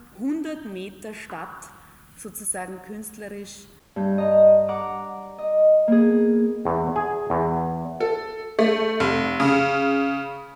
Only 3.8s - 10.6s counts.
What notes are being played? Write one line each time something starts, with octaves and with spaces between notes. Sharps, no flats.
G2 G6
D#5 A#5
F#5 A#5 D6
D#5
A#3 B3 G#4
E2
G#4
E2
A4
A3
F1
C#3